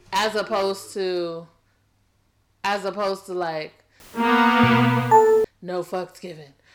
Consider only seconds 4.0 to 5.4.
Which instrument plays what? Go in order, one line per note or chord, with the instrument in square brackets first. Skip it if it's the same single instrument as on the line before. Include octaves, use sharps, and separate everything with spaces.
[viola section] A#3 B3
[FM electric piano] B2
[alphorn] A4 [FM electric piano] A5